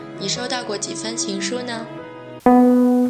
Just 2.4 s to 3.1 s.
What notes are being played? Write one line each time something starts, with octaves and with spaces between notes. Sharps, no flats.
B3